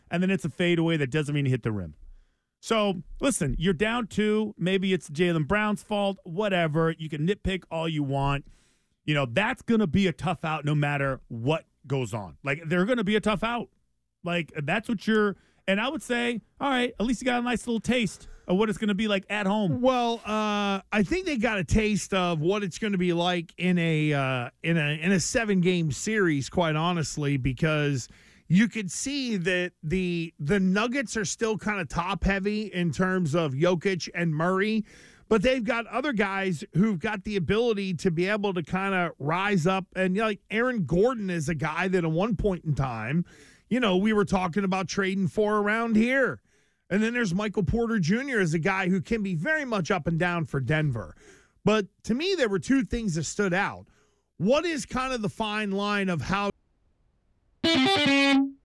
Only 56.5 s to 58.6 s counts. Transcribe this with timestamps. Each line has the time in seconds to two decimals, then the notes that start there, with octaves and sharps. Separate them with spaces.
57.65 E4
57.75 C4
57.86 G4
57.96 D4
58.06 C#4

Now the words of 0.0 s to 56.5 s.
and then it's a fadeaway that doesn't mean hit the rim. So listen, you're down two. Maybe it's Jaylen Brown's fault. Whatever. You can nitpick all you want. You know that's going to be a tough out no matter what goes on. Like they're going to be a tough out. Like that's what you're. And I would say, all right, at least you got a nice little taste of what it's going to be like at home. Well, uh, I think they got a taste of what it's going to be like in a uh, in a in a seven game series. Quite honestly, because you could see that the the Nuggets are still kind of top heavy in terms of Jokic and Murray, but they've got other guys who've got the ability to be able to kind of rise up. And you know, like Aaron Gordon is a guy that at one point in time, you know, we were talking about trading for around here. And then there's Michael Porter Jr. as a guy who can be very much up and down for Denver. But to me, there were two things that stood out. What is kind of the fine line of how